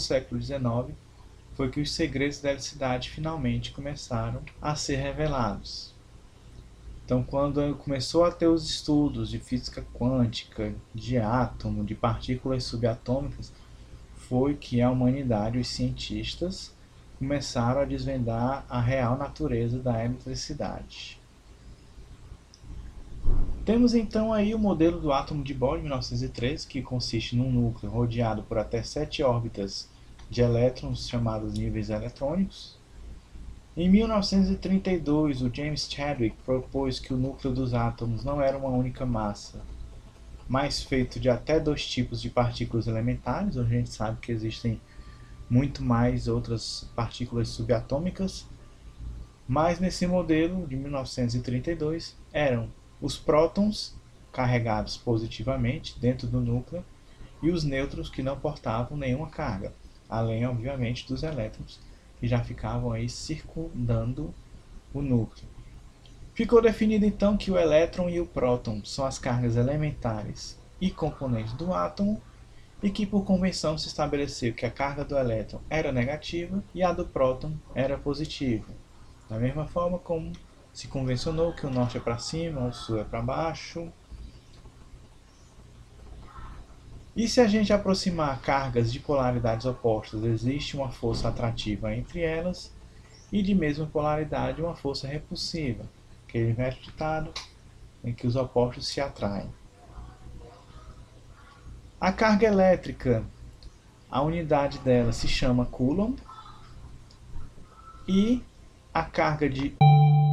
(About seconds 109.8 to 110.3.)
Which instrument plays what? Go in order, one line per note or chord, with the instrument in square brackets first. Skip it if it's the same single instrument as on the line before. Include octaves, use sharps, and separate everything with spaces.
[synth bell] D3 G5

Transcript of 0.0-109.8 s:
século XIX, foi que os segredos da eletricidade finalmente começaram a ser revelados. Então, quando começou a ter os estudos de física quântica, de átomo, de partículas subatômicas, foi que a humanidade, os cientistas, começaram a desvendar a real natureza da eletricidade. Temos então aí o modelo do átomo de Bohr de 1903, que consiste num núcleo rodeado por até sete órbitas de elétrons chamados níveis eletrônicos. Em 1932, o James Chadwick propôs que o núcleo dos átomos não era uma única massa, mas feito de até dois tipos de partículas elementares, a gente sabe que existem muito mais outras partículas subatômicas, mas nesse modelo de 1932 eram os prótons carregados positivamente dentro do núcleo e os nêutrons que não portavam nenhuma carga, além obviamente dos elétrons que já ficavam aí circundando o núcleo. Ficou definido então que o elétron e o próton são as cargas elementares e componentes do átomo e que por convenção se estabeleceu que a carga do elétron era negativa e a do próton era positiva. Da mesma forma como se convencionou que o norte é para cima, o sul é para baixo. E se a gente aproximar cargas de polaridades opostas, existe uma força atrativa entre elas e de mesma polaridade uma força repulsiva, aquele velho ditado em que os opostos se atraem. A carga elétrica, a unidade dela se chama Coulomb e a carga de